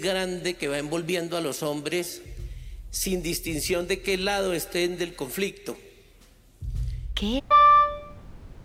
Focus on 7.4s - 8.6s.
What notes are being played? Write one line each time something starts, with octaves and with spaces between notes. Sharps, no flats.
D5